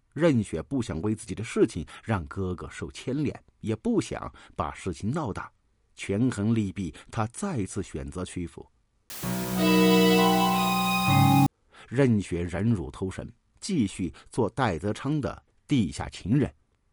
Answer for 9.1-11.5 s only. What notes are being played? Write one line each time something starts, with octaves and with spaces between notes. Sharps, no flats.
B1
D#4 A#4 E5 F#5 B5
G5 C6
D#6
G#2 C#3 G#3 C#4 G5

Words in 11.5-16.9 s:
任雪忍辱偷生，继续做戴德昌的地下情人，